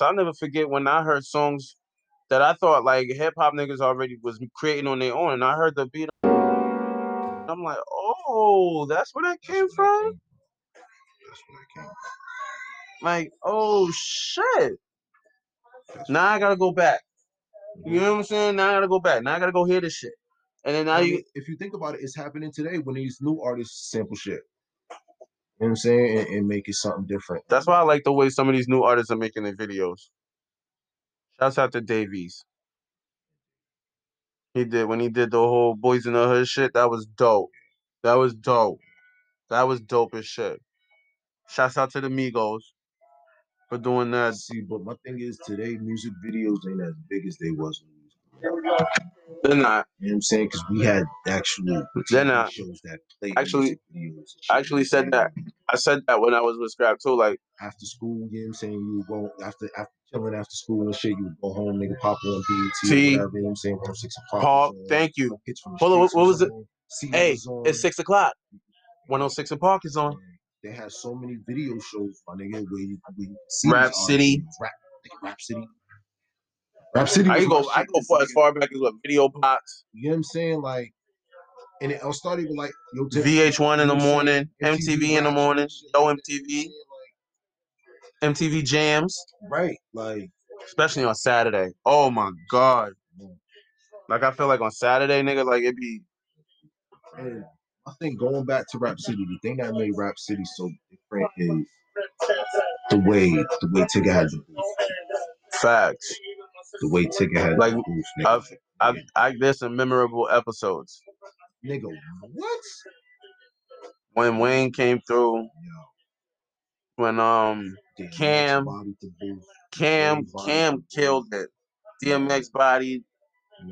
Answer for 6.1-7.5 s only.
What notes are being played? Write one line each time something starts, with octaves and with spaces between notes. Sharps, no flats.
G#3 A#3 B3 C#4 F#4 G4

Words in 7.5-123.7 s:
I'm like, oh, that's where that came from. That's where that came from. Like, oh shit. Now I gotta go back. You know what I'm saying? Now I gotta go back. Now I gotta go hear this shit. And then now I you, if you think about it, it's happening today when these new artists sample shit. You know what I'm saying? And, and make it something different. that's why I like the way some of these new artists are making their videos. Shouts out to Davies. He did when he did the whole Boys in the Hood shit. That was dope. That was dope. That was dope as shit. Shouts out to the Migos. for doing that. See, but my thing is today music videos ain't as big as they was. When we was They're not. You know what I'm saying? Because we had actual They're not. shows that played Actually- music videos. and shit, I actually said that. I said that when I was with Scrap too. Like. After school, you know what I'm saying? You go after after chilling after school and shit, you go home, nigga, pop on BET or whatever, you know what I'm saying? 106 o'clock. Paul, thank you. Hold on, what- what was it? Hey, on. it's six o'clock. 106 & Park is on. They had so many video shows, my nigga, where you, where you see Rap City. Rap, Rap City. Rap City. I go. I go far as far back as what video pots, You know what I'm saying? Like, and it all started with like yo, Jeff- VH1 in the know what I'm saying? morning, MTV in the morning, shit, Yo like, MTV, you know what MTV Jams, I'm saying? Like, right, like. especially on Saturday. Oh my god! Mm. Like I feel like on Saturday, nigga, like it'd be And I think going back to Rap City, the thing that made Rap City so different is the way the way Tigger had the booth. facts. The way Tigger had Like, the booth, nigga. I've, I've, I there's some memorable episodes nigga, what? when Wayne came through. Yo, When um damn, Cam. bodied the booth, Cam Cam killed it. DMX body.